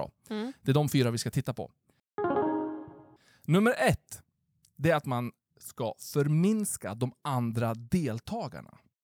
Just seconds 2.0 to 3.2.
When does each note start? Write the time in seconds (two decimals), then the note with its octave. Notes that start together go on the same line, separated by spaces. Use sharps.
2.18 G#4
2.24 F4
2.30 C#4
2.36 G#4
2.42 D#4